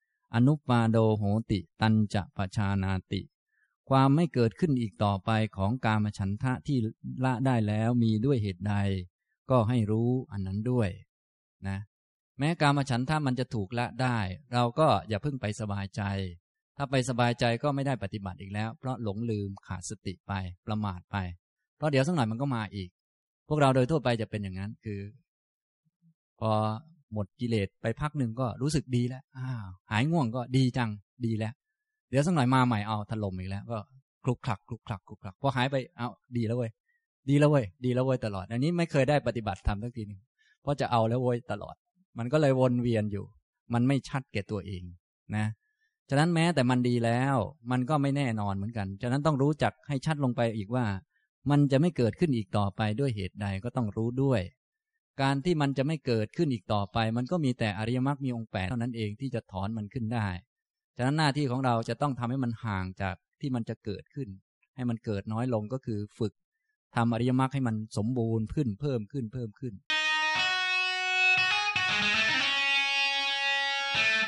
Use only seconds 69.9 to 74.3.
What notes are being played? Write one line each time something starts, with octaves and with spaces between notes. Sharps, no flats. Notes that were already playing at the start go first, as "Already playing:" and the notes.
Already playing: D#4
F#4
F#4
G#4
F#4
G#3
G#3
A3
D#4
C4
C#4
A3